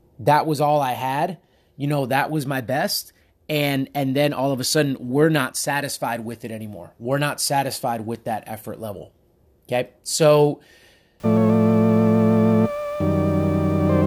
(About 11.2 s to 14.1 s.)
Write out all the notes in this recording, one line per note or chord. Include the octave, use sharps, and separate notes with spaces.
A2 F3 A3 D5
C#5
D5
F#2 D#3 G3
C5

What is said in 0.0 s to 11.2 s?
that was all I had. You know, that was my best." And and then all of a sudden we're not satisfied with it anymore. We're not satisfied with that effort level. Okay? So